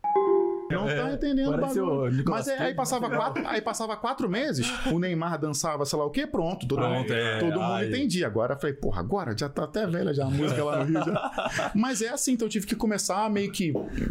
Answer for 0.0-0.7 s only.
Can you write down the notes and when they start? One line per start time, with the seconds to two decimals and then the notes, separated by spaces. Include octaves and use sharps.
0.04 G#5
0.16 G4
0.27 F4